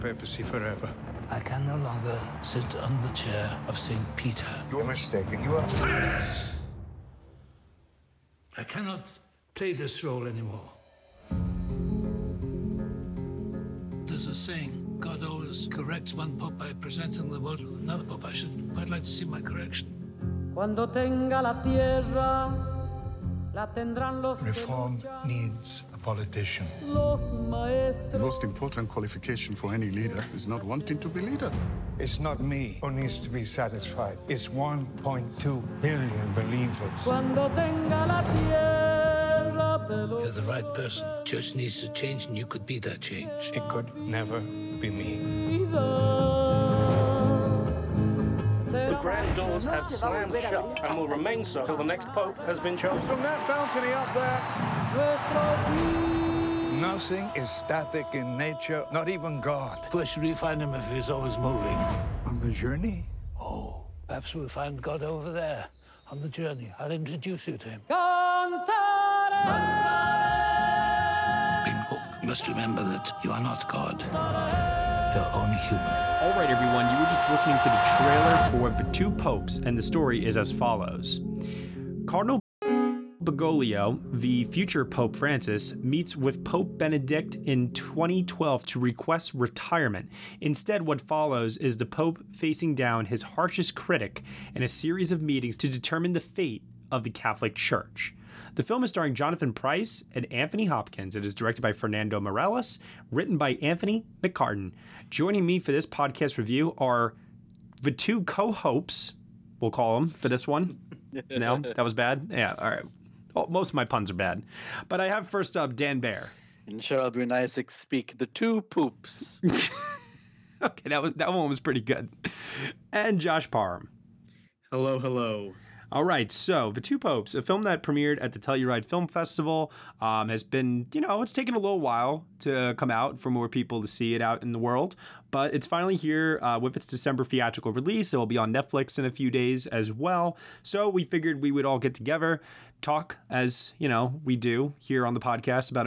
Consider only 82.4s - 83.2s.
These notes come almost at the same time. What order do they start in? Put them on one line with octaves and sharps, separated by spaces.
G#4 C#4 B3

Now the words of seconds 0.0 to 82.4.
papacy forever. I can no longer sit on the chair of St. Peter. You are mistaken. You are. Silence! I cannot play this role anymore. There's a saying God always corrects one pope by presenting the world with another pope. I should quite like to see my correction. Cuando tenga la tierra, la tendrán los Reform needs a politician. The most important qualification for any leader is not wanting to be leader. It's not me who needs to be satisfied. It's 1.2 billion believers. You're the right person. Church needs to change, and you could be that change. It could never be me. The grand doors have slammed shut and will remain so till the next pope has been chosen. From that balcony up there, nothing is static in nature, not even God. Where should we find him if he's always moving? On the journey, Oh, perhaps we'll find God over there on the journey. I'll introduce you to him. cantaré. Being must remember that you are not God. You're only human. All right, everyone, you were just listening to the trailer for The Two Popes, and the story is as follows. Cardinal